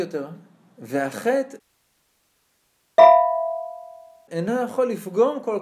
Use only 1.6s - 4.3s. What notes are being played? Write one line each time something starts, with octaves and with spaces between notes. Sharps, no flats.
E5 F5 B5